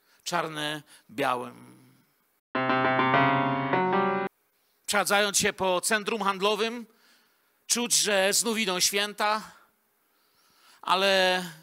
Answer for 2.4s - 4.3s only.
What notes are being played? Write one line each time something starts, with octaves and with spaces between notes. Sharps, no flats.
C3
C3
C3
C3
C#3
F#3
G3